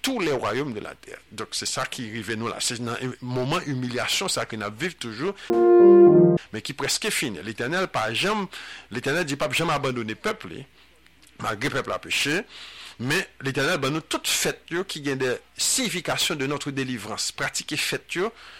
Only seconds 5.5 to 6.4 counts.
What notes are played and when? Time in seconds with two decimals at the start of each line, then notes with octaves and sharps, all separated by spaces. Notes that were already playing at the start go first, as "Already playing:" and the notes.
Already playing: A#3 F4
5.80 G3
6.07 D#3
6.15 F3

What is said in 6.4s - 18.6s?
mais qui presque fini. L'Éternel, par jamais, l'Éternel dit pas jamais abandonner peuple, malgré peuple a péché. Men, l'Eternel ban nou tout fèt yo ki gen de sifikasyon de notre delivrans. Pratike fèt yo,